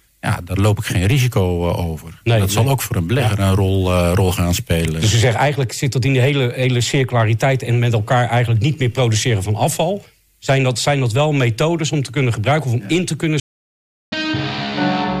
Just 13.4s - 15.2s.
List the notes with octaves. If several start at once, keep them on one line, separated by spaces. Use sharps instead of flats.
D#4
C#2
F#3 D4